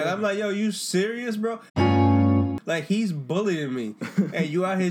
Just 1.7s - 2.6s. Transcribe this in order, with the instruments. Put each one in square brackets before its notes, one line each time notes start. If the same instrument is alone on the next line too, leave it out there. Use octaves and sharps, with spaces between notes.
[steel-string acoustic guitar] G2 A3 C#4 F4 C#5 G#5